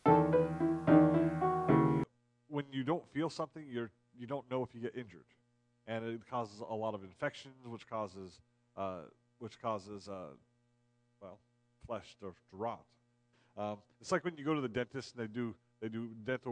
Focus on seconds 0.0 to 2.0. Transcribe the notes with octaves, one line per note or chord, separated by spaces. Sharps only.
E2 D#3 A4
B4
E4
E2 D#3 D#4
E4
F#4
D#2 C#3 E3